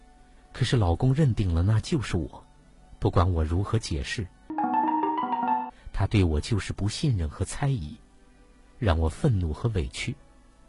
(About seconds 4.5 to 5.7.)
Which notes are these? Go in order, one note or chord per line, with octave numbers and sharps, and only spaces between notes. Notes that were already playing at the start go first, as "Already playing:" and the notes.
Already playing: D#4
G#5
B3
A5
D#4 A#5
G4 A#5
B5
B3
A#5
B3 A5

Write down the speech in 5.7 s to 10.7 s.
他对我就是不信任和猜疑，让我愤怒和委屈。